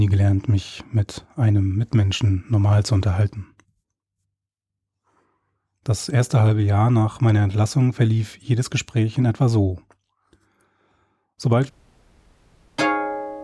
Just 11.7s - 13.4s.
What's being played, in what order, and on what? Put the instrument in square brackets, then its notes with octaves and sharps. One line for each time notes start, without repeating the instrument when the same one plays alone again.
[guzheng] D#4 G#4 C#5 F5